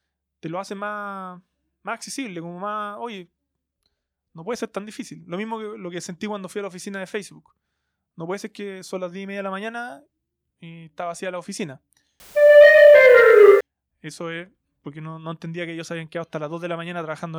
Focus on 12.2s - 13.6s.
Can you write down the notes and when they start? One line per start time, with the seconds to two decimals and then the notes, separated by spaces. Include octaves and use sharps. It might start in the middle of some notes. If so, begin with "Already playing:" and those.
12.36 D5
12.49 D5
12.62 D#5
12.75 D5
12.94 C5
13.07 B4
13.14 A#4
13.23 A4
13.33 G#4
13.43 G4